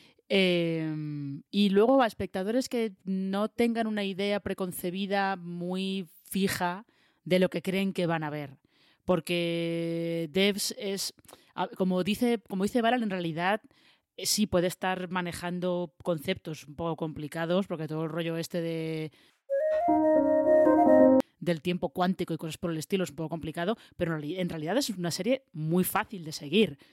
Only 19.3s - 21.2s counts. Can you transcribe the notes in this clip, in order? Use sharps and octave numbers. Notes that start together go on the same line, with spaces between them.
C#5
D#5
F5
D#4
D#5
C#4
D#5
F4 D#5
D#4 C5
F5
C4 D#5
C4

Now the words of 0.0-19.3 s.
Em, y luego a espectadores que no tengan una idea preconcebida muy fija de lo que creen que van a ver. Porque Devs es, como dice, como dice en realidad eh, sí puede estar manejando conceptos un poco complicados, porque todo el rollo este de,